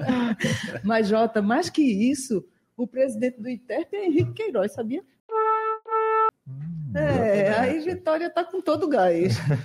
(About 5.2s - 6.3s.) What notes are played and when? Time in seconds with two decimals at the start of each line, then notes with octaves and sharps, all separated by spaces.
5.31 A4
5.88 A4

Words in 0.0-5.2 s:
Mas, Jota, mais que isso, o presidente do ITERP é Henrique Queiroz, sabia?